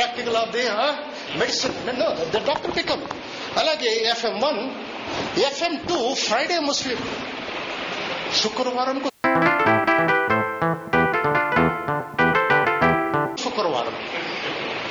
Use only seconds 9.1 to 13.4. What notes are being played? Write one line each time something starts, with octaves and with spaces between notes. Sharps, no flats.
C4 E4
E3
E4
D4 F4
A4
A2 E4 G4
E4 G4
E3
G4 B4
A2 A4 C5
E3
E2 G4 B4
F4 A4
D3
D4 F4
B4
E2 F4 A4
D3
E2 G4 B4
A4 C5
D3 G4 B4
F4 A4
E2 E4 G4
D3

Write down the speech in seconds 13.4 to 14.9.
శుక్రవారం.